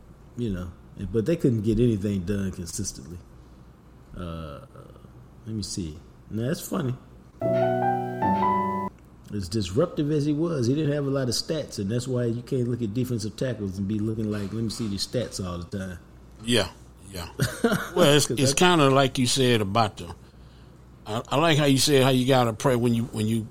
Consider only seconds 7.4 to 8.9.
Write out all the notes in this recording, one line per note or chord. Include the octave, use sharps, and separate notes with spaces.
B2 F#3 E5
F#5
G5
G2 F#3 A5
B5